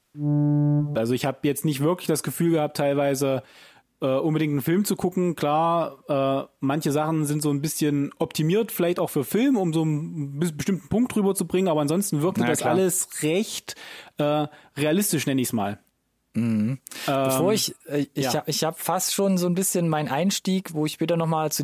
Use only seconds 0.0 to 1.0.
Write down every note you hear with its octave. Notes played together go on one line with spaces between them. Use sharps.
D3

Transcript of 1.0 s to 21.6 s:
Also ich habe jetzt nicht wirklich das Gefühl gehabt, teilweise äh, unbedingt einen Film zu gucken. Klar, äh, manche Sachen sind so ein bisschen optimiert, vielleicht auch für Film, um so einen bestimmten Punkt drüber zu bringen, aber ansonsten wirkte das klar. alles recht äh, realistisch, nenne ich es mal. Mhm. Ähm, Bevor ich, äh, ich ja. habe ich hab fast schon so ein bisschen meinen Einstieg, wo ich später nochmal zu